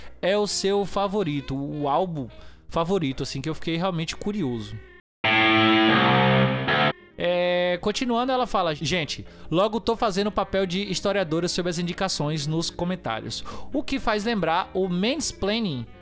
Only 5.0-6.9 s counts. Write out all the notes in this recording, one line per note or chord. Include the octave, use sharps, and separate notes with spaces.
A2
C2
D2